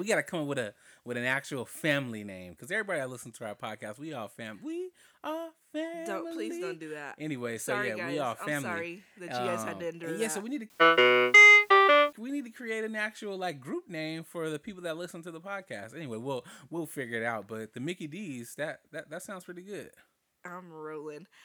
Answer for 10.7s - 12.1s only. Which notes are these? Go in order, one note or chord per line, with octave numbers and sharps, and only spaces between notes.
E3
B2
G#4
G4
D4